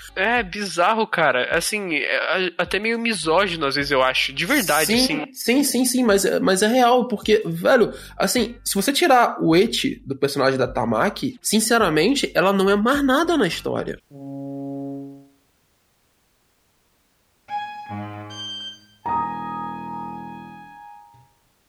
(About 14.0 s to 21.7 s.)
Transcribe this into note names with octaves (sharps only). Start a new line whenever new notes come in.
C#3
G#5
G#2
G6
E1 G#5 A#5 D#6